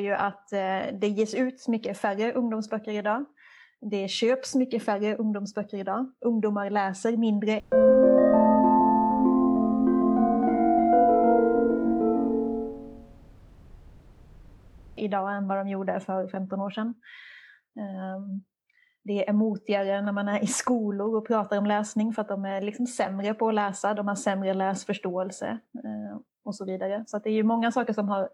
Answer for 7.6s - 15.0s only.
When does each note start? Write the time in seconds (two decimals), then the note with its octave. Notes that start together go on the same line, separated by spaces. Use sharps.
7.72 A3 C5
7.88 C4
8.03 F4 D5
8.18 A3 D#5
8.33 A3 A5
8.48 C4
8.64 F4 A5
8.79 A3
8.95 A3
9.10 C4
9.25 F4
9.40 A3
9.56 A3
9.70 C4
9.87 F4
10.01 A3
10.16 A#3 F#5
10.32 C#4
10.43 F#5
10.47 E4 F5
10.62 A#3
10.78 A#3 F5
10.93 C#4 B4
11.09 E4 A4
11.23 A#3 A#4
11.38 A#3
11.55 C#4
11.70 E4
11.85 A#3
12.00 A#3 A4
12.16 C#4